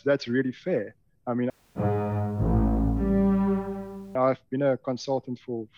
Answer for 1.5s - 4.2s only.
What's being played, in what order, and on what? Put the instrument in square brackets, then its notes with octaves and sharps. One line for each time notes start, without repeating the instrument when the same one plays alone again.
[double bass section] G#2
A1
G3